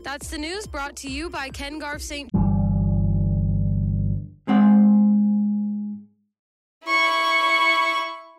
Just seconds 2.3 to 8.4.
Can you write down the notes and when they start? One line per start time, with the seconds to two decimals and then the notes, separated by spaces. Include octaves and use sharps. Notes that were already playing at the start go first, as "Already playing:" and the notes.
2.34 G1 G2 E3 G3
4.47 G#2 G#3 C4 F#5
6.85 E4 C#6